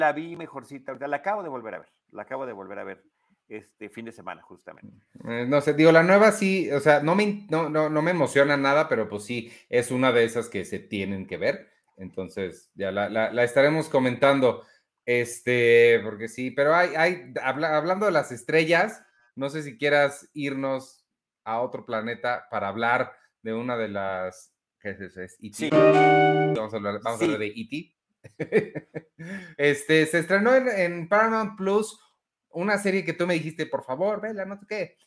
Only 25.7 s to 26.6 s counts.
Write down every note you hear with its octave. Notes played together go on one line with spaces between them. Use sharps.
D#3 D4 G4 D#5
F#5